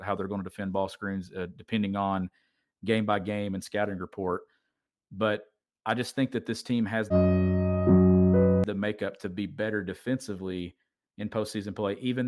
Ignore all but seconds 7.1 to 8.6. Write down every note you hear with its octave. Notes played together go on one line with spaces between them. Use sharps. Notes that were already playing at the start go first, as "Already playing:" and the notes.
Already playing: F#2 F#3 D#5
F#2 F#3
B4